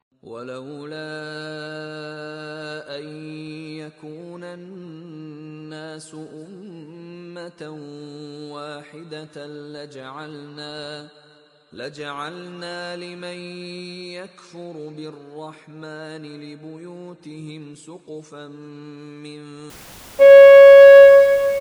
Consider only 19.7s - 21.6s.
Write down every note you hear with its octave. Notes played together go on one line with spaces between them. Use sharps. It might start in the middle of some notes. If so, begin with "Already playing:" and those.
C#5